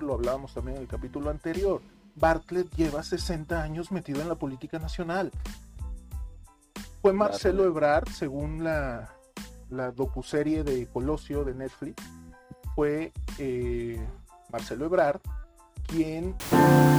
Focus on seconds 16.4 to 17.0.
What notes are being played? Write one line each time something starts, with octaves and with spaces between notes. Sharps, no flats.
F2 D3 A3 C4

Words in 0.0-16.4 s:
lo hablábamos también en el capítulo anterior. Bartlett lleva 60 años metido en la política nacional. Fue Marcelo. Ebrard, según la, la docuserie de Colosio de Netflix, fue eh, Marcelo Ebrard quien